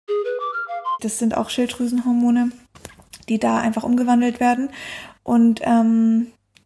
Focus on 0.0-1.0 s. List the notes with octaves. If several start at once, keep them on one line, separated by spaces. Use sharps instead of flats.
G#4
B4
D6
F6
F5
C6